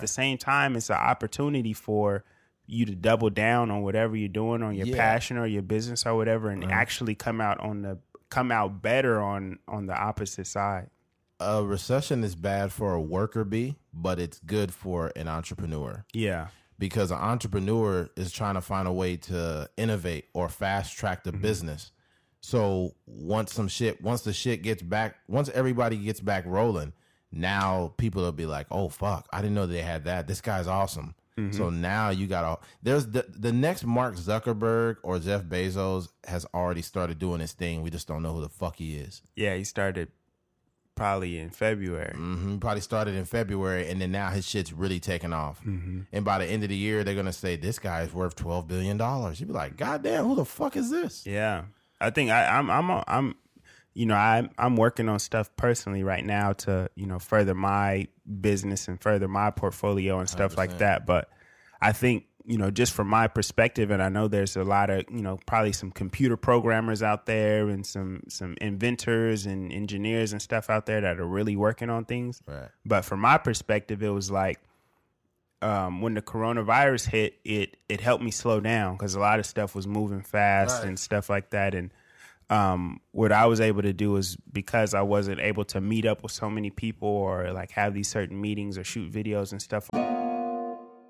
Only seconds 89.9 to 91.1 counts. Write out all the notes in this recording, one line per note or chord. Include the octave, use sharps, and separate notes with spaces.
A#3 B3 F4 A#4 C#5 D#5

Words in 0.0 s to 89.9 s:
the same time, it's an opportunity for you to double down on whatever you're doing on your Yeah. passion or your business or whatever, and actually come out on the come out better on on the opposite side. A recession is bad for a worker bee, but it's good for an entrepreneur. Yeah, because an entrepreneur is trying to find a way to innovate or fast track the mm-hmm. business. So once some shit, once the shit gets back, once everybody gets back rolling, now people will be like, "Oh fuck, I didn't know they had that. This guy's awesome." Mm-hmm. So now you got to there's the the next Mark Zuckerberg or Jeff Bezos has already started doing his thing. We just don't know who the fuck he is. yeah. He started probably in February. Mhm, probably started in February, and then now his shit's really taking off. Mm-hmm. And by the end of the year, they're gonna say this guy is worth twelve billion dollars. You'd be like, God damn, who the fuck is this? Yeah, I think I, I'm I'm I'm you know I'm, I'm working on stuff personally right now to you know further my business and further my portfolio and stuff like that. But I think you know just from my perspective, and I know there's a lot of you know probably some computer programmers out there and some some inventors and engineers and stuff out there that are really working on things. Right. But from my perspective, it was like um, when the coronavirus hit, it it helped me slow down because a lot of stuff was moving fast Right. and stuff like that. And um, what I was able to do is because I wasn't able to meet up with so many people or like have these certain meetings or shoot videos and stuff